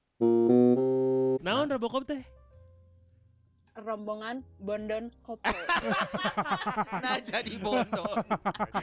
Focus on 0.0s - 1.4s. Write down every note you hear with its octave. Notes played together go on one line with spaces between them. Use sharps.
A#2
B2
C3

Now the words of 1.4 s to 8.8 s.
Naon Robokop teh? Rombongan Bondon Kopo. Nah, jadi bodoh.